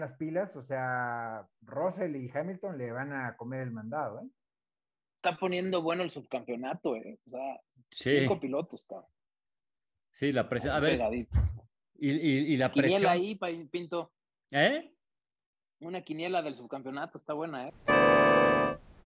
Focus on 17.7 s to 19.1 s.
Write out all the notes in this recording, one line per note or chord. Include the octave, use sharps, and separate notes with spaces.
D2 A#2 E3 B3 C5 D5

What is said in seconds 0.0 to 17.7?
las pilas, o sea, Russell y Hamilton le van a comer el mandado. ¿eh? Está poniendo bueno el subcampeonato, ¿eh? o sea, cinco pilotos, cabrón. Sí, la presión. A ver. Y, y, la presión. Quiniela ahí, Pinto. ¿Eh? Una quiniela del subcampeonato está buena,